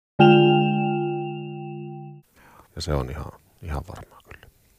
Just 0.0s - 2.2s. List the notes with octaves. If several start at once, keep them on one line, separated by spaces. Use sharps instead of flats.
D3 G#3 F4 G5 E7 F7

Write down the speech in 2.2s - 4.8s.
Ja se on ihan, ihan varmaa kyllä.